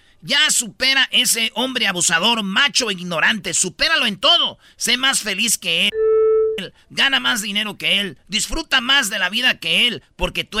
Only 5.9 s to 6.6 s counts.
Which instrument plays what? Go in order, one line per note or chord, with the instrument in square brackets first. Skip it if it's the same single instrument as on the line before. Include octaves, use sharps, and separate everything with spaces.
[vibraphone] A4